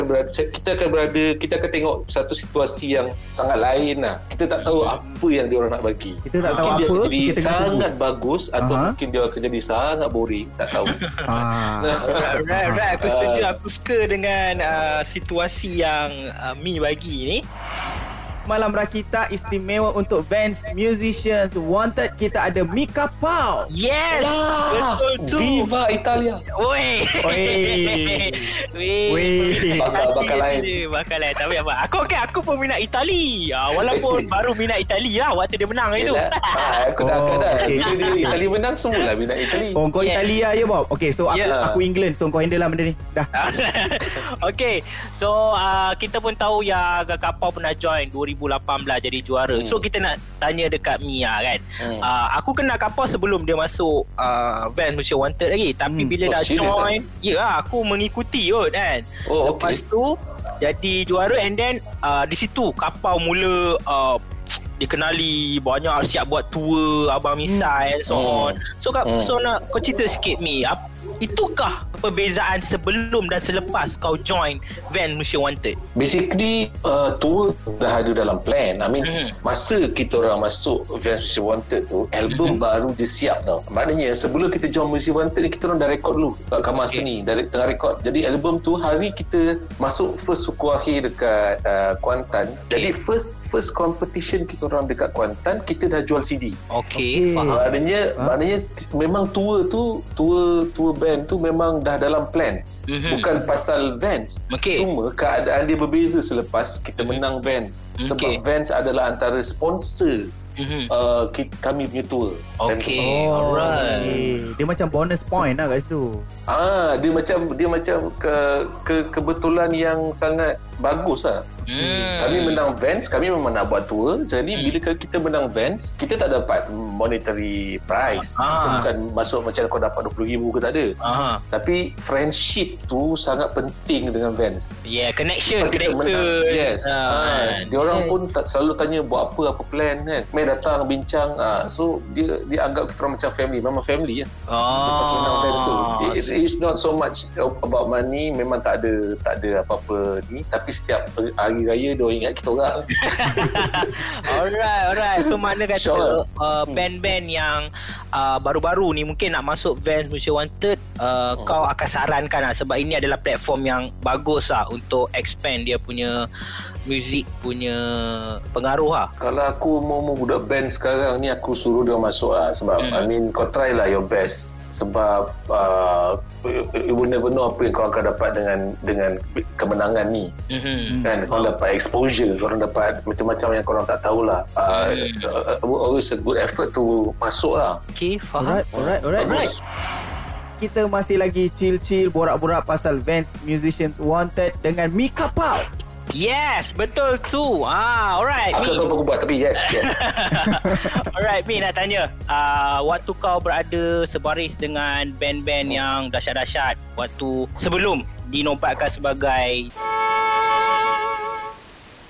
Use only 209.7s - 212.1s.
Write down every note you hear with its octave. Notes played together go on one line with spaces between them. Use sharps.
A4 C#5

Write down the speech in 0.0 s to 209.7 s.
berada, kita akan berada, kita akan tengok satu situasi yang sangat lain lah. Kita tak tahu apa yang dia orang nak bagi. Kita tak tahu mungkin dia apa, akan jadi kita sangat bagus atau Aha. mungkin dia akan jadi sangat boring. Tak tahu. Ah. Right, right, right. Aku setuju. Aku suka dengan uh, situasi yang uh, Mi bagi ni. Malam Rakita istimewa untuk Vans Musicians Wanted kita ada Mika Pau. Yes! Betul tu. Viva Italia. Oi. Oi. Weh. Weh. Bakal- bakal lain. Bakal lain. Tapi apa? Aku okay, aku pun minat Itali. Ah, walaupun baru minat Itali lah waktu dia menang itu. Ah, aku dah Oh, okay. Bila dia Italia menang semualah minat Italia. Oh kau Yeah. Italia ya Bob Okay so aku, Yeah. aku England So kau handle lah benda ni Dah okay So uh, kita pun tahu yang Kapau pernah join 2018 jadi juara Hmm. So kita nak tanya dekat Mia kan Hmm. uh, Aku kenal Kapau sebelum dia masuk uh, Vans Malaysia Wanted lagi Tapi Hmm. bila Oh, dah join Ya lah aku mengikuti kot kan Oh, Lepas okay. tu Jadi juara and then uh, Di situ Kapau mula uh, dikenali banyak siap buat tour abang Misai and so Hmm. on so kau Hmm. so nak kau cerita sikit Mi ap, itukah perbezaan sebelum dan selepas kau join Van Malaysia Wanted Basically uh, tour dah ada dalam plan. I mean Mhm. masa kita orang masuk Malaysia Wanted tu album baru dia siap tau. Maknanya sebelum kita join Malaysia Wanted ni kita orang dah record dulu kat kamar Okay. seni dah tengah record. Jadi album tu hari kita masuk first suku akhir dekat uh, Kuantan. Jadi first first competition kita orang dekat Kuantan kita dah jual CD Okey, Okey. faham. maknanya Ha? maknanya memang tour tu tour tour band tu memang dah dalam plan Mhm. bukan pasal Vans Okey. cuma keadaan dia berbeza selepas kita menang Vans Okey. sebab Vans adalah antara sponsor Mhm. uh, kami punya tour tu. Okey, alright. okay. Dia macam bonus point lah kat situ. Ah, dia macam dia macam ke, ke kebetulan yang sangat bagus lah. Hmm. Kami menang Vans, kami memang nak buat tour. Jadi bila kita menang Vans, kita tak dapat monetary prize. Kita Ah. bukan masuk macam kau dapat RM20,000 ke tak ada. Aha. Tapi friendship tu sangat penting dengan Vans. Yeah, connection, Kita connection. menang. Yes. Ah. Ah, dia orang pun tak selalu tanya buat apa apa plan kan. Mai datang bincang. Ah, so dia dia anggap kita macam family. Memang family ya. Lepas menang Vans tu. It, it's not so much about money. Memang tak ada tak ada apa-apa ni. Tapi setiap hari raya dia orang ingat kita orang. alright, alright. So mana kata Sure. uh, band-band yang uh, baru-baru ni mungkin nak masuk Vans Malaysia Wanted, uh, Hmm. kau akan sarankan lah sebab ini adalah platform yang bagus lah untuk expand dia punya music punya pengaruh lah. Kalau aku mau mau budak band sekarang ni aku suruh dia masuk lah sebab Hmm. I mean kau try lah your best sebab uh, you will never know apa yang kau akan dapat dengan dengan kemenangan ni Mhm. kan kau dapat exposure kau dapat macam-macam yang kau orang tak tahulah uh, uh, always a good effort to masuk lah Okay, faham. Alright, alright, alright. Bagus. Kita masih lagi chill-chill borak-borak pasal Vans Musicians Wanted dengan Mika Pau. Yes, betul tu. Ah, alright. aku tak tahu apa aku buat tapi yes, yes. Alright, Mi nak tanya. Uh, waktu kau berada sebaris dengan band-band yang dahsyat-dahsyat waktu sebelum dinobatkan sebagai